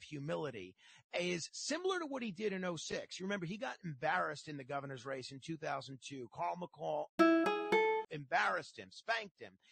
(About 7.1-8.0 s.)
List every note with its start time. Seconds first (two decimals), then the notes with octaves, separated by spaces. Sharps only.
7.19 E4
7.46 G#4
7.72 A4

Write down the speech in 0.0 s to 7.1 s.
humility, is similar to what he did in 06. You remember he got embarrassed in the governor's race in 2002. Carl McCall